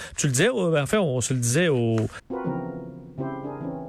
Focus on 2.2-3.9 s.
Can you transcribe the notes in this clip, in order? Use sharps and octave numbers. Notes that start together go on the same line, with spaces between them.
C4 F4 F#4 A#4 B4
C#3 E3 F3 B3 C4 A#4
C#3 C4 E4 G4 C5
D4 G#4 A#4
E3 C4 C#4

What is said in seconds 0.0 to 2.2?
Tu le disais, en fait, on se le disait, au,